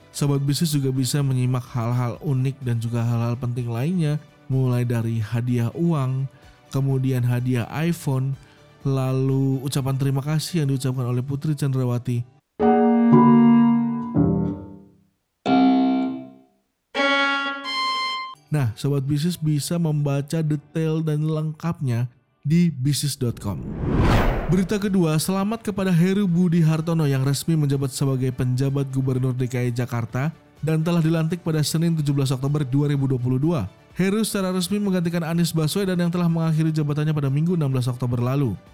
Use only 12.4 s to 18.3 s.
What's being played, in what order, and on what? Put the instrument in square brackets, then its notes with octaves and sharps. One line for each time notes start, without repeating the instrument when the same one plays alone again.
[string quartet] A#3 [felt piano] G#4 D5 F#5
[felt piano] D3 F#4 B5
E1 G2
[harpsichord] C2
[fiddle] C#4
C6